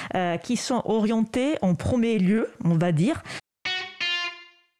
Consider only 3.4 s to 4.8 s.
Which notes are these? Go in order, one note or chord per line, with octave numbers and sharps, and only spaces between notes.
F#4
F4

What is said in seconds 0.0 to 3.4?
qui sont orientées en premier lieu, on va dire,